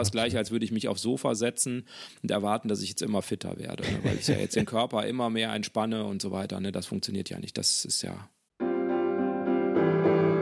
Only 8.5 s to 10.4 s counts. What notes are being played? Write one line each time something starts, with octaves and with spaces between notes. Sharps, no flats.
G3 C4 F4
G3 C4 F4
G3 C4 F4
G3 C4 F4
A2 E3 G3
A2 E3 G3